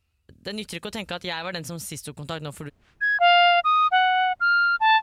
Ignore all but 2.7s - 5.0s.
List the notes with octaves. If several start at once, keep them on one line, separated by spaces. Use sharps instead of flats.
G#6
F5
D#6
F#5
F6
A5